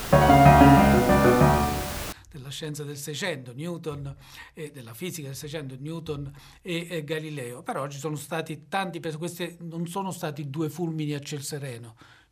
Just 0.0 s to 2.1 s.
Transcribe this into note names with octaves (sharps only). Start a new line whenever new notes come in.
D2 C#5
F#5
C#3 F5
D2
C#3
C#2
B2
C#2 D5
B2
D2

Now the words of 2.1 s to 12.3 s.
della scienza del Seicento, Newton, e della fisica del Seicento, Newton e, e Galileo. Però ci sono stati tanti, questi non sono stati due fulmini a ciel sereno.